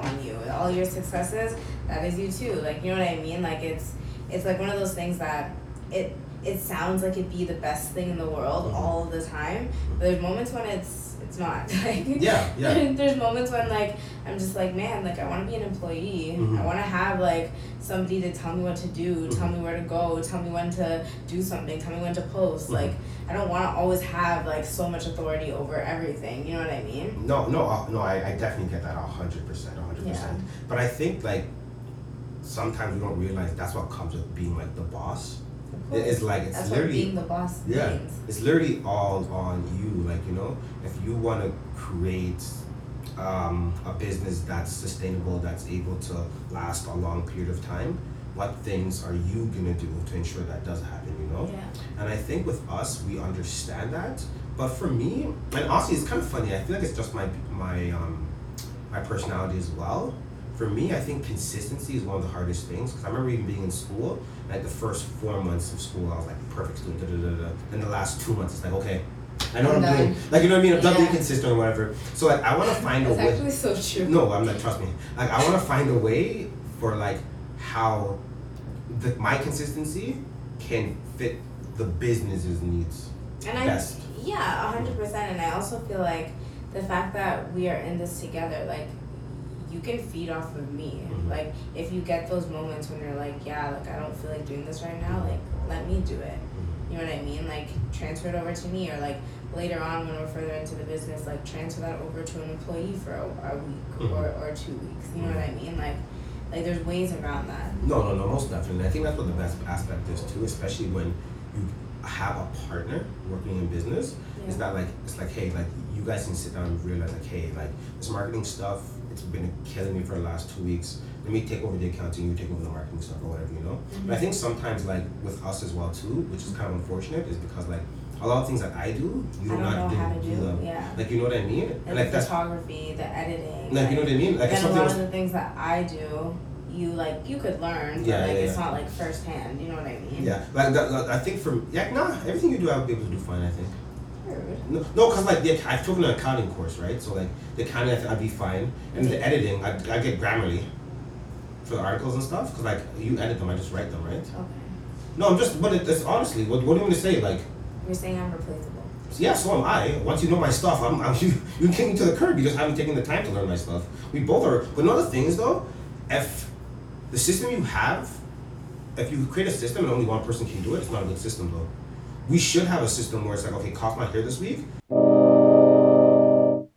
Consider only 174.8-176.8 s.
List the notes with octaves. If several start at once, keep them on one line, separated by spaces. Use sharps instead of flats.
G#2 C3 G#3 D#4 D5 D#5